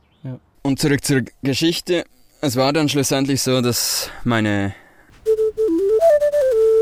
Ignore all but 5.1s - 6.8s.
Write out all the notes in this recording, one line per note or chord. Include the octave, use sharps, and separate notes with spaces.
A4
A4
A4
E4
G4
A4
E5
D5
D5
D5
C5
A4